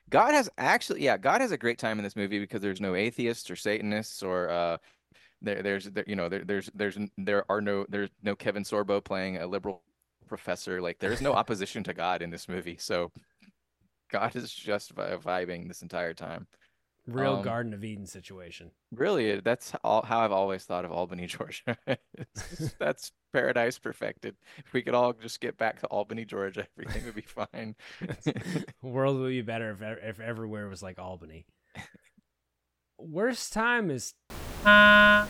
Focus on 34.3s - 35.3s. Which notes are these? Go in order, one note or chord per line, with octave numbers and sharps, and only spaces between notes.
G#3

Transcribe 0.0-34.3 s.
God has actually, yeah, God has a great time in this movie because there's no atheists or Satanists or uh, there, there's, there, you know, there, there's, there's, there are no, there's no Kevin Sorbo playing a liberal professor. Like there's no opposition to God in this movie, so God is just vibing this entire time. Real Um, Garden of Eden situation. Really, that's all, how I've always thought of Albany, Georgia. That's paradise perfected. If we could all just get back to Albany, Georgia, everything would be fine. World would be better if if everywhere was like Albany. Worst time is